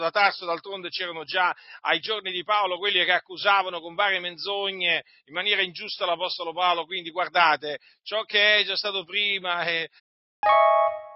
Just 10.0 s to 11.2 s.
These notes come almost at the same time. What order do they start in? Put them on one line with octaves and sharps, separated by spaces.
G#5 D#5 C#6 E5